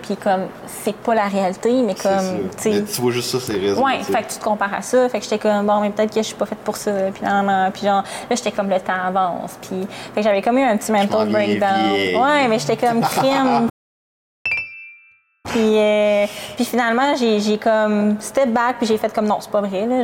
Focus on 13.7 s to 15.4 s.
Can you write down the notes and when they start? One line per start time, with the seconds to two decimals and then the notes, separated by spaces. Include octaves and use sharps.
14.46 E7
14.51 D7
14.57 E7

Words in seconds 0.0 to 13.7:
Puis, comme, c'est pas la réalité, mais comme, tu tu vois juste ça, c'est réseaux. Ouais, fait que tu te compares à ça. Fait que j'étais comme, bon, mais peut-être que je suis pas faite pour ça. Puis, non, non. Puis, genre, là, j'étais comme, le temps avance. Puis, j'avais comme eu un petit mental breakdown. Ouais, mais j'étais comme crime.